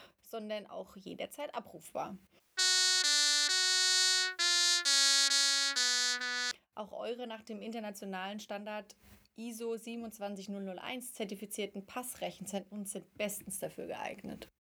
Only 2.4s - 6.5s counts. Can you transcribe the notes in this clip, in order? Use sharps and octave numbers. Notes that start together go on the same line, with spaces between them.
F#4
D4
F#4
F4
C#4
C#4
B3
B3